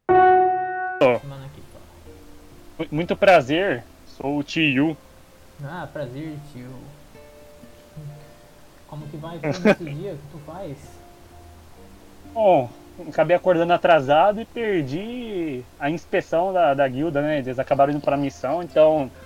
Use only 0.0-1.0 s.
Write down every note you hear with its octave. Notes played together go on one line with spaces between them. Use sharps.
F#4